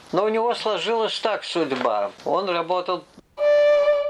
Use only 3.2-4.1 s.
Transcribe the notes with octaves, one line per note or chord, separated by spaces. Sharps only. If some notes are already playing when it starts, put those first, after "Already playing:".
D5